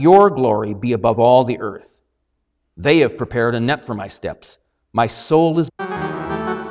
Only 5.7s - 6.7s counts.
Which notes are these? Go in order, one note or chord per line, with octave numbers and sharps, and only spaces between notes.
F#3 G3 G4
G#3 G#4
D#2
G3 G4
E3
G3 A3 G4
F#3 F#4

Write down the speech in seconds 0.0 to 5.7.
your glory be above all the earth. They have prepared a net for my steps. My soul is